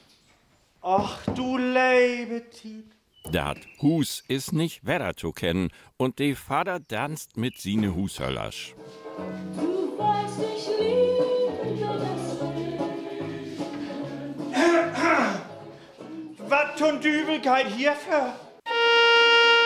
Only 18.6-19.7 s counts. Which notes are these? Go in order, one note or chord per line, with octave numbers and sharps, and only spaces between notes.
A#4